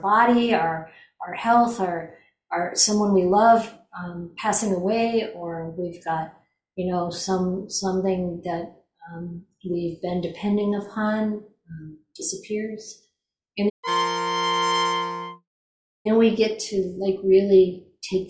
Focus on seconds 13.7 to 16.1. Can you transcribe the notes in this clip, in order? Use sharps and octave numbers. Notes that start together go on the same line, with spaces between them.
F3 A#4 C6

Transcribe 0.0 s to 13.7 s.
body our our health our our someone we love um, passing away or we've got you know some something that um, we've been depending upon um, disappears. And